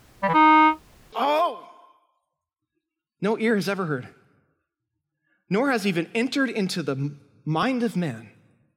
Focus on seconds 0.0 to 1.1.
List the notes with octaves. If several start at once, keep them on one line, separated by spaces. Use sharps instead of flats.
G3
E3
D#4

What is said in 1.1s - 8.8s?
Oh, no ear has ever heard, nor has even entered into the mind of man.